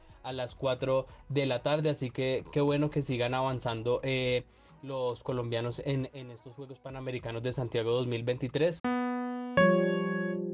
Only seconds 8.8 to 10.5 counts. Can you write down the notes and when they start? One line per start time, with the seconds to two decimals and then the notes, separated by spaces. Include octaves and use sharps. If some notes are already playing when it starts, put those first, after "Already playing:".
8.84 B3
9.57 F3 G3 C#5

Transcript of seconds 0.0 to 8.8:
a las 4 de la tarde. Así que qué bueno que sigan avanzando. eh, los colombianos en, en estos Juegos Panamericanos de Santiago 2023.